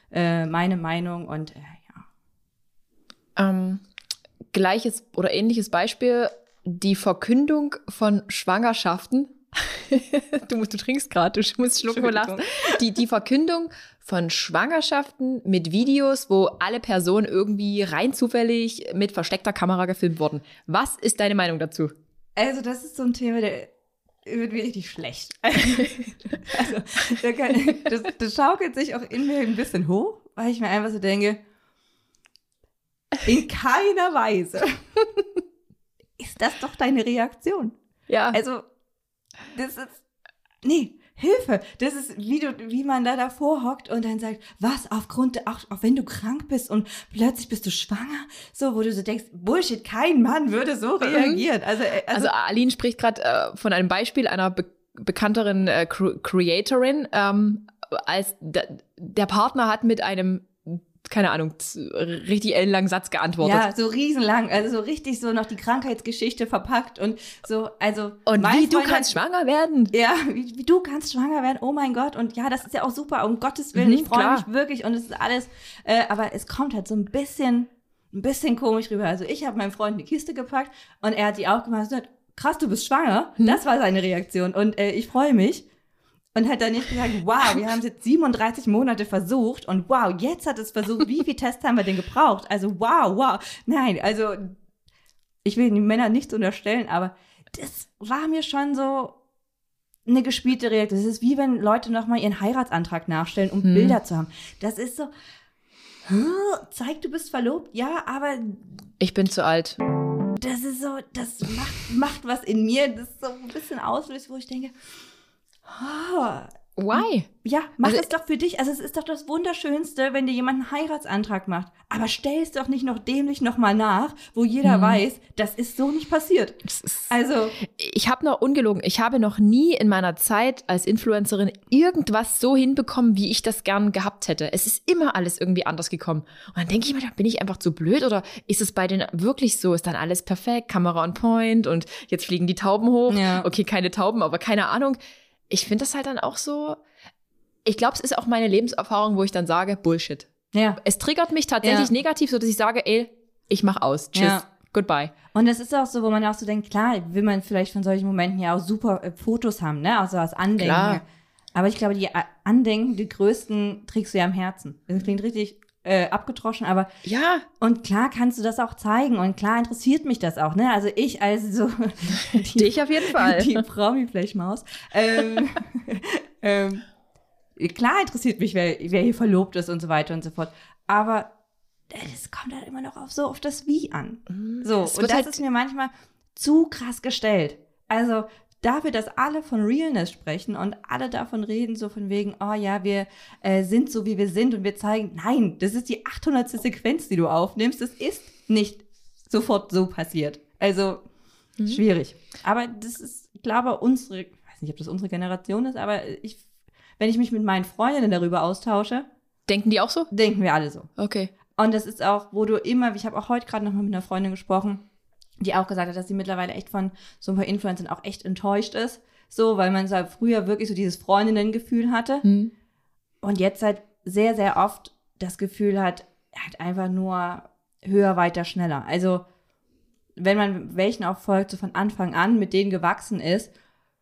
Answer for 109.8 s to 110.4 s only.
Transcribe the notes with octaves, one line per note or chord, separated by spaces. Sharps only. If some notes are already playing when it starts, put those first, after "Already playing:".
Already playing: F3 A3 C4 D4
D3
G3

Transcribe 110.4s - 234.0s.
Das ist so, das macht, macht was in mir, das so ein bisschen auslöst, wo ich denke, oh, Why? Ja, mach also, es doch für dich. Also es ist doch das Wunderschönste, wenn dir jemand einen Heiratsantrag macht. Aber stell es doch nicht noch dämlich nochmal nach, wo jeder mhm. weiß, das ist so nicht passiert. Also ich habe noch ungelogen, ich habe noch nie in meiner Zeit als Influencerin irgendwas so hinbekommen, wie ich das gern gehabt hätte. Es ist immer alles irgendwie anders gekommen. Und dann denke ich mir, bin ich einfach zu blöd oder ist es bei denen wirklich so? Ist dann alles perfekt, Kamera on point und jetzt fliegen die Tauben hoch? Ja. Okay, keine Tauben, aber keine Ahnung ich finde das halt dann auch so, ich glaube, es ist auch meine Lebenserfahrung, wo ich dann sage, Bullshit. Ja. Es triggert mich tatsächlich ja. negativ, so dass ich sage, ey, ich mach aus. Tschüss. Ja. Goodbye. Und es ist auch so, wo man auch so denkt, klar, will man vielleicht von solchen Momenten ja auch super äh, Fotos haben, ne? Also als Andenken. Klar. Aber ich glaube, die Andenken, die größten trägst du ja am Herzen. Das klingt richtig äh, abgetroschen, aber ja. Und klar kannst du das auch zeigen und klar interessiert mich das auch, ne? Also ich als so die, dich auf jeden Fall die Promi-Flashmaus. Ähm, ähm, klar interessiert mich, wer, wer hier verlobt ist und so weiter und so fort. Aber es kommt halt immer noch auf so auf das Wie an. Mhm. So und das halt ist mir manchmal zu krass gestellt. Also dafür, dass alle von Realness sprechen und alle davon reden, so von wegen, oh ja, wir äh, sind so, wie wir sind und wir zeigen, nein, das ist die 800. Sequenz, die du aufnimmst. Das ist nicht sofort so passiert. Also, mhm. schwierig. Aber das ist, ich glaube, unsere, ich weiß nicht, ob das unsere Generation ist, aber ich, wenn ich mich mit meinen Freundinnen darüber austausche. Denken die auch so? Denken wir alle so. Okay. Und das ist auch, wo du immer, ich habe auch heute gerade noch mal mit einer Freundin gesprochen, die auch gesagt hat, dass sie mittlerweile echt von so ein paar Influencern auch echt enttäuscht ist. So, weil man so früher wirklich so dieses Freundinnengefühl hatte. Mhm. Und jetzt halt sehr, sehr oft das Gefühl hat, halt einfach nur höher, weiter, schneller. Also, wenn man welchen auch folgt, so von Anfang an mit denen gewachsen ist,